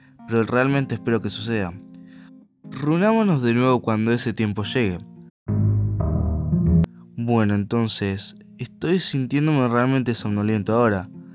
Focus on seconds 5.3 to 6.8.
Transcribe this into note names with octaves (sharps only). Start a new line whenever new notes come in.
G#1
D#1
F3
E2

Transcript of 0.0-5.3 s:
pero realmente espero que suceda. Runámonos de nuevo cuando ese tiempo llegue.